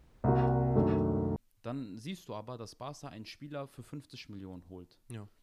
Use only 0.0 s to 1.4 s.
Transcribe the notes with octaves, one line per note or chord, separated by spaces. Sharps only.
C2 C3 G3 A#3 F#4
F#2 D#3 A3 D4